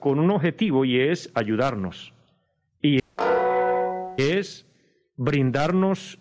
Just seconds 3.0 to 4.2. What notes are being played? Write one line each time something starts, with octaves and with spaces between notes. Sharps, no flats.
F#3 A3 F4 A#4 B4